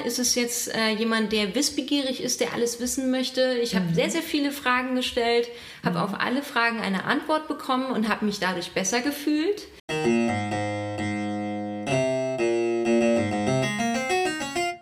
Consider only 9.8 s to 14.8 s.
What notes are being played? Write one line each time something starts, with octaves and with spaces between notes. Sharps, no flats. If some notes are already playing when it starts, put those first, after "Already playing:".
D#3
A#2
G#2
G#2
G#2
C#3
C3
A#2
A#2
A#2
G#2
G#2
C3
G#3
A#3
C4
F#4
D#4
C#4
F4